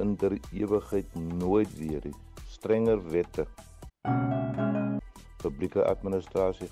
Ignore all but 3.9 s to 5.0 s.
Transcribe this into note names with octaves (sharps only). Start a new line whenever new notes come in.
C#2 B2 A#3 C#4 F#5
E5
B2 G#3 C#4 E5
D#5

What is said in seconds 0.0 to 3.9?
in der ewigheid nooit weer nie. Strenger wette.